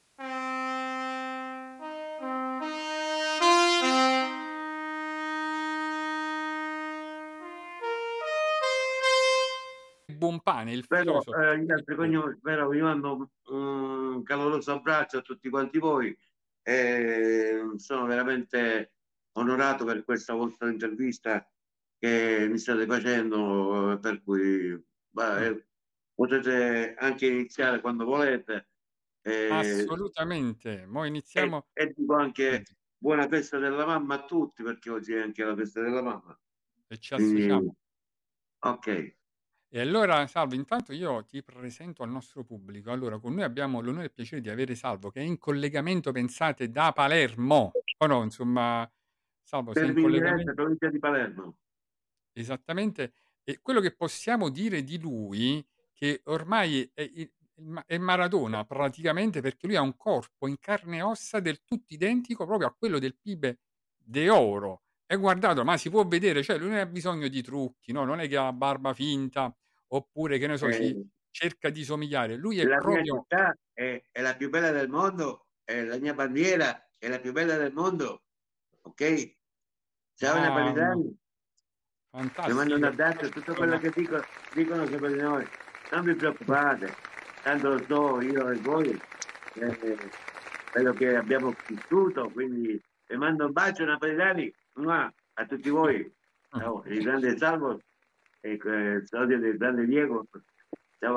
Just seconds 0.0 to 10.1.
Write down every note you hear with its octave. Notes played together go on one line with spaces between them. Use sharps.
C4
D#4
C4
D#4
F4
C4
D#4
F4
A#4
D#5
C5
C5